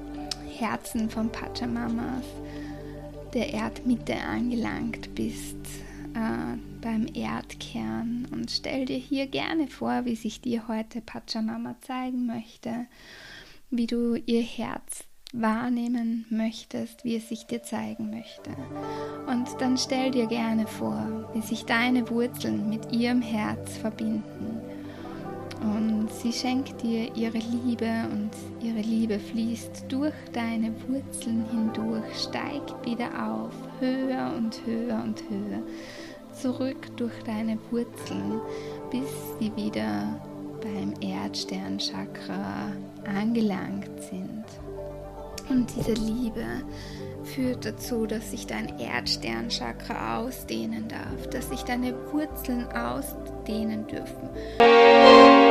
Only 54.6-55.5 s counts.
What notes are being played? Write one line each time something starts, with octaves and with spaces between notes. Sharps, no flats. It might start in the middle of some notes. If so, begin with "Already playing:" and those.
Already playing: A#3 C#4 G4
C5 C6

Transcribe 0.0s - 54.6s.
Herzen von Pachamamas, der Erdmitte angelangt bist, äh, beim Erdkern. Und stell dir hier gerne vor, wie sich dir heute Pachamama zeigen möchte, wie du ihr Herz wahrnehmen möchtest, wie es sich dir zeigen möchte. Und dann stell dir gerne vor, wie sich deine Wurzeln mit ihrem Herz verbinden und sie schenkt dir ihre Liebe und ihre Liebe fließt durch deine Wurzeln hindurch, steigt wieder auf, höher und höher und höher, zurück durch deine Wurzeln, bis sie wieder beim Erdsternchakra angelangt sind. Und diese Liebe führt dazu, dass sich dein Erdsternchakra ausdehnen darf, dass sich deine Wurzeln ausdehnen dürfen